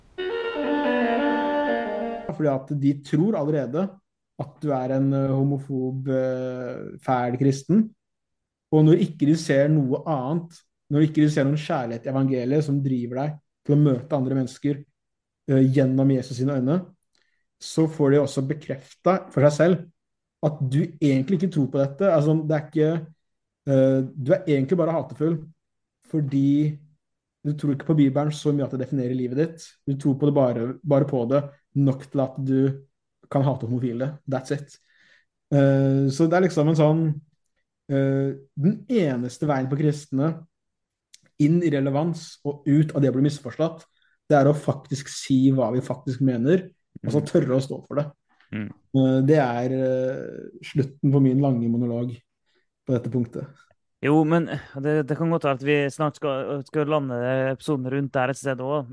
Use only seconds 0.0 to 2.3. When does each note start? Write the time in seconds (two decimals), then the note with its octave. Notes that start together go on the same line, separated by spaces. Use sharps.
0.18 F#4
0.30 A#4
0.44 A#4
0.56 D4
0.64 B3
0.68 D4
0.85 B3
1.01 A#3
1.18 D4
1.68 A#3
1.85 G#3
2.01 A#3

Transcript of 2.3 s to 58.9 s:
Da, fordi at de tror allerede at du er en homofob, fæl kristen. Og når ikke de ser noe annet, når ikke de ser noen kjærlighet i evangeliet som driver deg til å møte andre mennesker eh, gjennom Jesus sine øyne, så får de også bekrefta for seg selv at du egentlig ikke tror på dette. Altså, det er ikke uh, Du er egentlig bare hatefull fordi du tror ikke på Bibelen så mye at det definerer livet ditt. Du tror på det bare, bare på det nok til at du kan hate homofile. That's it. Uh, så det er liksom en sånn uh, Den eneste veien på kristne inn i relevans og ut av det å bli misforstått, det er å faktisk si hva vi faktisk mener, og så mm. tørre å stå for det. Mm. Eh, det er uh, slutten på min lange monolog på dette punktet. Jo, men det, det kan godt være at vi snart skal, skal lande episoden rundt der et sted òg.